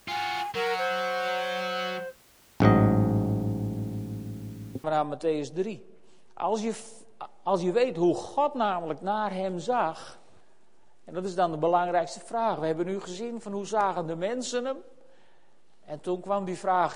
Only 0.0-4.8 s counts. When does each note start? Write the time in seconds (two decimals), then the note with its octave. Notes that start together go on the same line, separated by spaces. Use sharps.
0.08 F4 F#4 G#5
0.55 F#3 A#4 F#5
0.79 C5
2.60 A1 G#2 F#3 D#5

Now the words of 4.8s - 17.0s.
we naar Matthäus 3. Als je, als je weet hoe God namelijk naar hem zag, en dat is dan de belangrijkste vraag. We hebben nu gezien van hoe zagen de mensen hem. En toen kwam die vraag